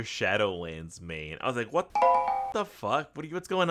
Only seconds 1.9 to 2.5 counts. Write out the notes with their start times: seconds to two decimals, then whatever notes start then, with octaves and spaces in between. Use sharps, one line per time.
1.95 G#5
2.02 C5 F5 B5
2.15 G#5
2.28 G5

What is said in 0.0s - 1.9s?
Shadowlands main? I was like, what